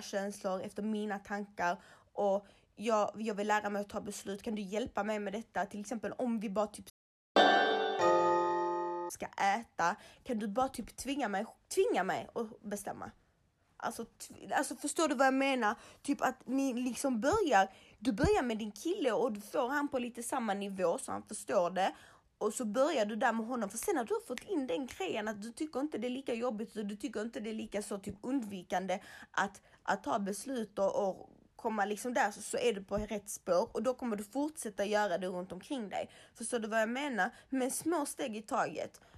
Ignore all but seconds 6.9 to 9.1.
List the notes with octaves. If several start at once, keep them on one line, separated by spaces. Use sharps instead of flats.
G4 A4 F#5
F3 D#5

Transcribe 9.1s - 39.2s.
ska äta, kan du bara typ tvinga mig, tvinga mig att bestämma? Alltså, alltså förstår du vad jag menar? Typ att ni liksom börjar, du börjar med din kille och du får han på lite samma nivå så han förstår det och så börjar du där med honom. För sen när du har fått in den grejen att du tycker inte det är lika jobbigt och du tycker inte det är lika så typ undvikande att, att ta beslut och, och komma liksom där så, så är du på rätt spår och då kommer du fortsätta göra det runt omkring dig. Förstår du vad jag menar? Men små steg i taget.